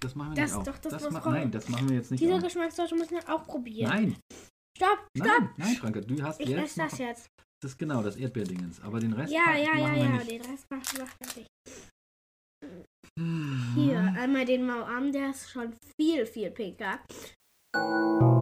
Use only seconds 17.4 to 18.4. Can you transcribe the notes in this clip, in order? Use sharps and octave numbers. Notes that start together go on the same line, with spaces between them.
A2 D#3 E3 F#6
B2 E3 F3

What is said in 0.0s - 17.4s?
Das machen wir Das- nicht auch. doch, das muss ma kommen. Nein, das machen wir jetzt nicht Diese. Geschmackssorte müssen wir auch probieren. Nein, Stopp, stopp. nein, nein, Franka, du hast Ich jetzt esse das jetzt. das ist genau das Erdbeerdingens, aber den Rest Ja, ja, ja, ja. Den Rest machen wir nicht. Hier, einmal den Mauarm, der ist schon viel, viel pinker.